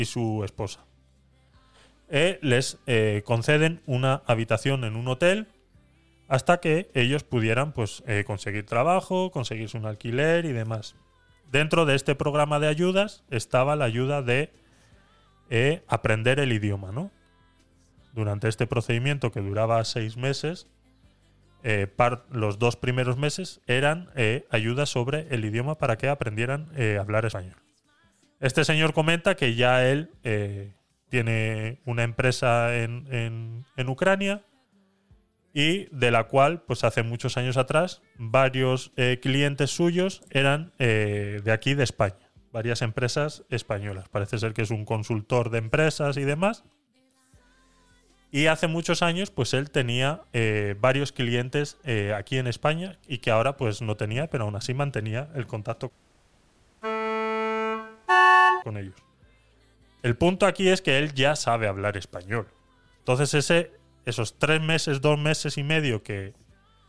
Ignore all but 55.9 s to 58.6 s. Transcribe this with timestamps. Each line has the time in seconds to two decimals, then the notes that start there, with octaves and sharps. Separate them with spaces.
56.83 A3
58.09 F#4 A5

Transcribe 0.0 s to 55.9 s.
su esposa. Les conceden una habitación en un hotel hasta que ellos pudieran pues, conseguir trabajo, conseguirse un alquiler y demás. Dentro de este programa de ayudas estaba la ayuda de eh, aprender el idioma, ¿no? Durante este procedimiento que duraba seis meses, eh, los dos primeros meses eran eh, ayudas sobre el idioma para que aprendieran a hablar español. Este señor comenta que ya él tiene una empresa en, en- en Ucrania y de la cual, pues hace muchos años atrás, varios eh, clientes suyos eran eh, de aquí, de España. Varias empresas españolas. Parece ser que es un consultor de empresas y demás. Y hace muchos años, pues él tenía eh, varios clientes aquí en España y que ahora pues no tenía, pero aún así mantenía el contacto